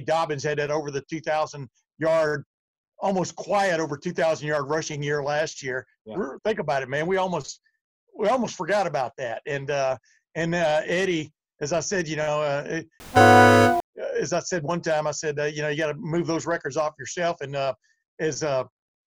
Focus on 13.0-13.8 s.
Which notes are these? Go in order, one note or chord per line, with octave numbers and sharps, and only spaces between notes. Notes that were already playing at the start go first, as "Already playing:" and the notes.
G#2 B3 F4 A4 B4 C#5 F#5